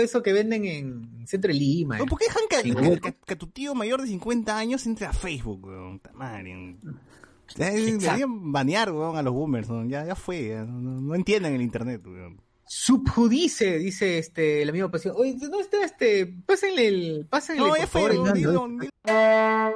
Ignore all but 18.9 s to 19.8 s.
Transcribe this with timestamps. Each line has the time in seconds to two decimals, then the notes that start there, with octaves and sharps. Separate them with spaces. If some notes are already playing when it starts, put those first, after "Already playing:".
19.07 A3 E5